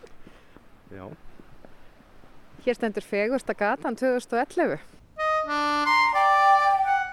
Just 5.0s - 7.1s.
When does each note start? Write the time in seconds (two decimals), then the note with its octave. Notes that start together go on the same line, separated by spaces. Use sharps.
5.19 D#5
5.47 D4
5.86 A#5 C6
6.14 D5 G5
6.86 F#5